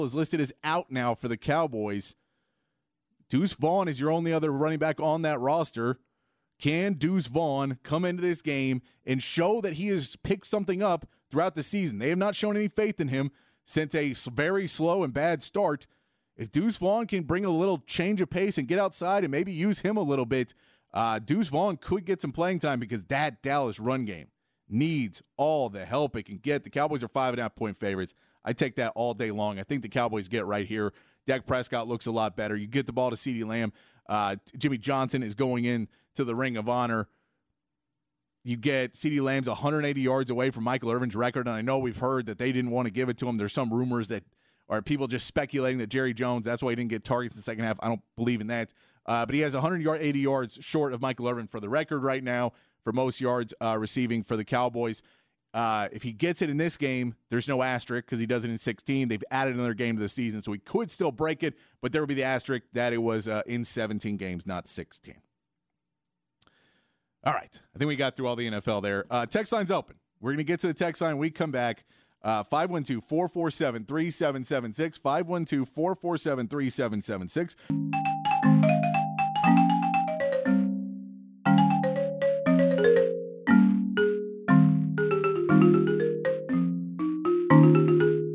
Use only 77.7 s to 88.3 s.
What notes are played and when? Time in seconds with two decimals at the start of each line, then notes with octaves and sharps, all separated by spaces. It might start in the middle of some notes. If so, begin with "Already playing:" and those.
Already playing: D#3 G#3 C#4
77.93 G5
78.05 G5
78.25 G#5
78.31 G5
78.43 D#3 G#3 C4
78.63 D#5
78.69 F5
78.83 F5
78.94 G5
79.19 G5
79.36 G#5
79.44 F3 A#3 C#4 G5
79.57 G5
79.70 G#5
79.82 G5
79.94 G5
80.08 D#5
80.20 C#5
80.32 C5
80.45 G3 C4
81.45 D#3 G3 C#4 G5
81.58 G#5
81.70 G5
81.83 C5
81.96 C#5
82.22 C#5
82.46 F3 C4 D#5
82.59 C#5
82.71 C5
82.78 G#4
82.84 A#4
82.96 C5
83.47 G3 A#3 C#4
83.97 G#4
84.48 D#3 G3 C4
84.98 G#4
85.11 G4
85.24 G4
85.36 F4
85.49 D#3 G3 C4 D#4
85.62 F4
85.74 G4
85.87 G#4
86.00 A#4
86.25 C5
86.49 F3 C4
86.99 D#4
87.25 F4
87.50 D#3 A#3 C#4 D#4
87.63 F4
87.75 G4
87.88 F4
88.00 G#4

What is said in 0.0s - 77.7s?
is listed as out now for the Cowboys. Deuce Vaughn is your only other running back on that roster. Can Deuce Vaughn come into this game and show that he has picked something up throughout the season? They have not shown any faith in him since a very slow and bad start. If Deuce Vaughn can bring a little change of pace and get outside and maybe use him a little bit, uh, Deuce Vaughn could get some playing time because that Dallas run game needs all the help it can get. The Cowboys are five and a half point favorites. I take that all day long. I think the Cowboys get right here. Dak Prescott looks a lot better. You get the ball to CeeDee Lamb. Uh, Jimmy Johnson is going in to the Ring of Honor. You get CeeDee Lamb's 180 yards away from Michael Irvin's record, and I know we've heard that they didn't want to give it to him. There's some rumors that or people just speculating that Jerry Jones, that's why he didn't get targets in the second half. I don't believe in that. Uh, but he has 180 yards short of Michael Irvin for the record right now for most yards uh, receiving for the Cowboys. Uh, if he gets it in this game, there's no asterisk because he does it in 16. They've added another game to the season, so he could still break it, but there would be the asterisk that it was uh, in 17 games, not 16. All right. I think we got through all the NFL there. Uh, text line's open. We're going to get to the text line. We come back. Uh, 512 447 3776. 512 447 3776.